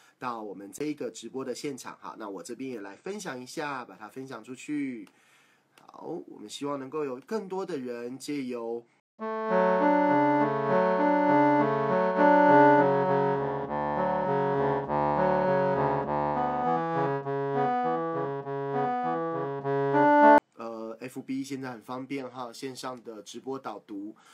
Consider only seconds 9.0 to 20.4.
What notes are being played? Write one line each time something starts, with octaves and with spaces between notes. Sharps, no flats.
A3
F#3
D4
C#3
A3
F#3
D4
C#3
A3
F#3
D4
C#3
F#3
C#3
D2
D2
F#3
C#3
D2
D2
F#3
C#3
D2
D2
B3
E3
C#3
C#3
B3
E3
C#3
C#3
B3
E3
C#3
C#3
D4
A3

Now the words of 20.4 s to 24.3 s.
呃 FB 现在很方便哈，线上的直播导读，